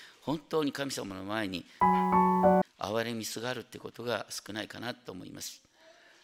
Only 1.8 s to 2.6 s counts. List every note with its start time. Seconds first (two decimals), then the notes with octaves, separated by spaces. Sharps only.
1.81 F#3 G#5 B5
2.12 F#3 A5 C#6
2.43 F#3 D5 F#5